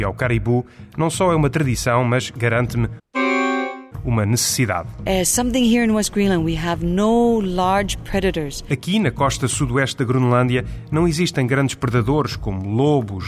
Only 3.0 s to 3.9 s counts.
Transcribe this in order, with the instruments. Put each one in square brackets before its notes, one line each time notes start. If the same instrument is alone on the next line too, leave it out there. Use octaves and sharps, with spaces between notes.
[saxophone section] C4 F#4 G4 C5 C#5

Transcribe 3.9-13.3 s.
uma necessidade. Predators. Aqui, na costa sudoeste da Groenlândia, não existem grandes predadores como lobos,